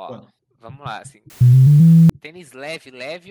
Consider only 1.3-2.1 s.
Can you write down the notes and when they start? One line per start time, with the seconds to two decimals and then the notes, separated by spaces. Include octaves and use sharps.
1.41 B2
1.53 C3
1.67 D3
1.80 E3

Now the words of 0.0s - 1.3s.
Ó, quanto? Vamos lá, assim,